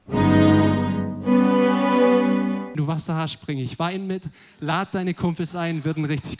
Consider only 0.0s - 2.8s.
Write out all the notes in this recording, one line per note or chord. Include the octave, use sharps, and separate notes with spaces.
G1 F#2 G#3 B3 D#4
G3 B3 C#4 B4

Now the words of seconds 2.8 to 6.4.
du Wasser hast, bringe ich Wein mit. Lad deine Kumpels ein, wird ein richtig